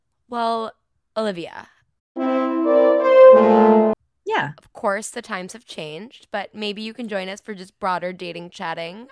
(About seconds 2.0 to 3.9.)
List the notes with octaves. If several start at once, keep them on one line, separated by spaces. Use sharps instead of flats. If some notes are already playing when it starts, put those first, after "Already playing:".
C4 E4
C4 E4 A#4 D5
C5
A#2 G#3 A3